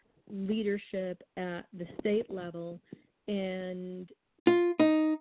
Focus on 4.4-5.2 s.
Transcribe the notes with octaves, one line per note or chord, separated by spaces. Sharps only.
F4
D#4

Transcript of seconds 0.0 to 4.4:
leadership at the state level, and